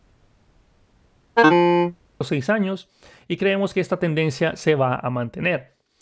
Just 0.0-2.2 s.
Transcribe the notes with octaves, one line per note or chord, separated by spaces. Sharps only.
A#3
D#3
F3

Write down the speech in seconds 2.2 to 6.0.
o 6 años y creemos que esta tendencia se va a mantener.